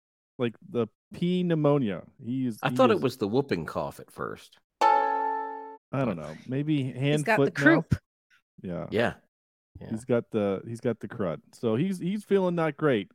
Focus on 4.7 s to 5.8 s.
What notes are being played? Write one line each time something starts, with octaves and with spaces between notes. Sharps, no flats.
C#4 A4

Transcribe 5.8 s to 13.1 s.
I don't know. Maybe hand He's got the foot mouth? croup. Yeah. Yeah. Yeah. He's got the he's got the crud. So he's he's feeling not great.